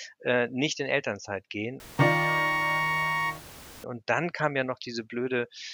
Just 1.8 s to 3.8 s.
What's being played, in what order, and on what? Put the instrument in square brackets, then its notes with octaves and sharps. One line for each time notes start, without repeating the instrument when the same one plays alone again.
[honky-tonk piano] D#3 F4 D5 [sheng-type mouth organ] A#5 C#6